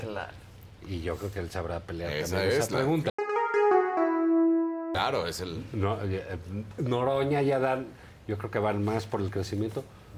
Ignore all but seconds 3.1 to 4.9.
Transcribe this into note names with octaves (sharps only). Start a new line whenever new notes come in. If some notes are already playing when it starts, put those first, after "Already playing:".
G#4
G#4
A#4
G#4
F#4
E4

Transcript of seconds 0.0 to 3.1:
Claro. Y yo creo que él sabrá pelear Esa también es esa la- pregunta.